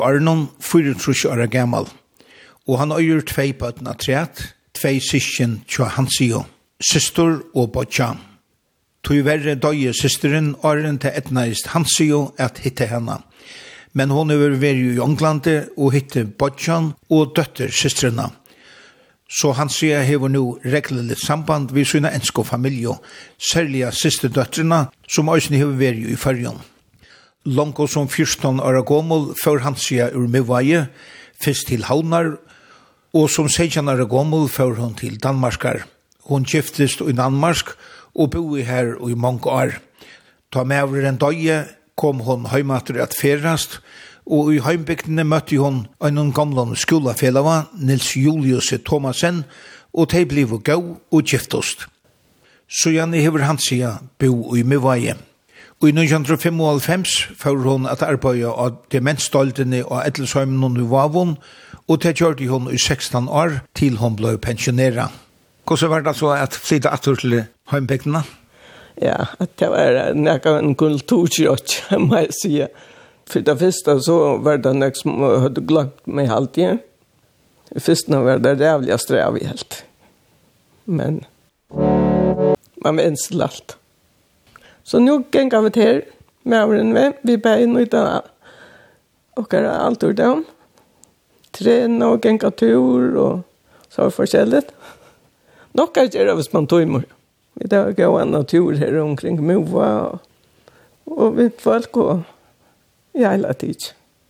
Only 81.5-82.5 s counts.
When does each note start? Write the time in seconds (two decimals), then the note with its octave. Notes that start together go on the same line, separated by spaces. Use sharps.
81.72 D2 D3 F#3
82.35 D3 F#3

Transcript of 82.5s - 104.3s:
man var til alt. Så nu ganger vi til her mauren vi, vi bæg nøyta okkar altur dem, trena og genga tur og så var forskjelligt. Nokka gjerra hvis man tog tøymer. Vi tar gå en natur her omkring Mova og, og vi folk og i hele tid.